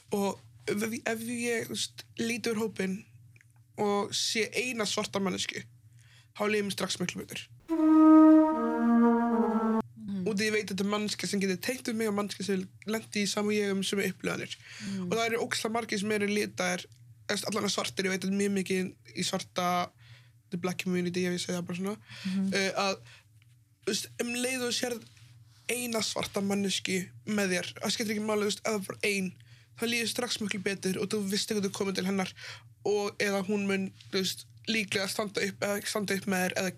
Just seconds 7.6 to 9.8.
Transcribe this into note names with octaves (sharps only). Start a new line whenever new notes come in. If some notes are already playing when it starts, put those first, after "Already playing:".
E4
D#4
A#3
A3
G#3
A3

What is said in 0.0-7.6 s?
Og ef, ef ég veist, líti úr hópin og sé eina svarta mannesku þá líður mér strax miklu betur.